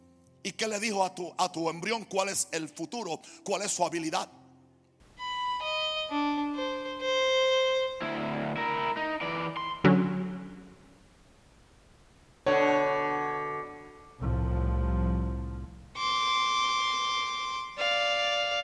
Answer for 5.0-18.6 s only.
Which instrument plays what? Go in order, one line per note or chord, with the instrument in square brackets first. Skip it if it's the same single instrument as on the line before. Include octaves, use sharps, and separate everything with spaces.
[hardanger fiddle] B5
D#5
D4
C5
C5
[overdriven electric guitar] D2 E4
E4 A#4
D#4
E3 D5
C6
[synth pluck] D3 F#3 C#4
[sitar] B2 D3 [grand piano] C#5
[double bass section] C2 A2 F3
[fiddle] C6 D6
D5 F5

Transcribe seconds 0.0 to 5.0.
¿Y que le dijo a tu, a tu embrión cuál es el futuro? ¿Cuál es su habilidad?